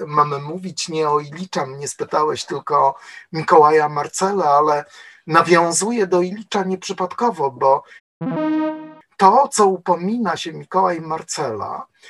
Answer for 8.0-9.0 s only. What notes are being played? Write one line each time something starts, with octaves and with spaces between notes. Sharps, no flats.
E3
C4
E3
D#4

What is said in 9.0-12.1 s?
to, co upomina się Mikołaj Marcela,